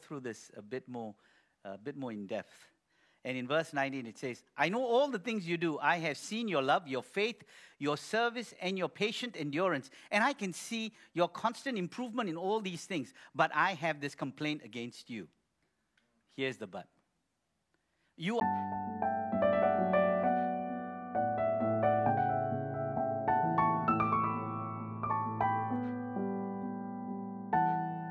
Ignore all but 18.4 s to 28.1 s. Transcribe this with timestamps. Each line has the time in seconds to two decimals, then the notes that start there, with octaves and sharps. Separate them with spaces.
18.41 G2 F#5 A5
18.72 F#5 A5
18.87 A3
19.02 E5 G5
19.32 G2 E5
19.42 D5
19.53 E5
19.62 D5 F#5
19.78 F#3
19.93 D5
20.23 B3 D5 F#5
20.69 B3
21.15 A2 D5 F#5
21.38 E5
21.60 A2 E5
21.83 D5 F#5
22.06 C#3 G5
22.17 F#5
22.29 E5
22.52 C#3
22.74 E5
22.93 F#5
22.97 C#3 E5 G5
23.28 F#5 A5
23.43 E3
23.58 A5 C#6
23.88 A2 E6
24.00 D6
24.12 C#6
24.24 B5 D6
24.35 A2
24.79 A2
25.03 D6
25.10 A5 C#6
25.25 A2
25.41 G5 B5
25.70 B3
26.16 G3
26.62 B3
27.08 G3
27.53 E3 F#5 A5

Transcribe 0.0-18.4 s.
through this a bit more, a bit more in depth. And in verse 19, it says, I know all the things you do. I have seen your love, your faith, your service, and your patient endurance. And I can see your constant improvement in all these things. But I have this complaint against you. Here's the but You